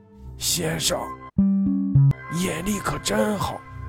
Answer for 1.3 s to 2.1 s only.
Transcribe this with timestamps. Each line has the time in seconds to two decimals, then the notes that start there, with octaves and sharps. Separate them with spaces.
1.38 G3
1.66 C#4
1.95 C#3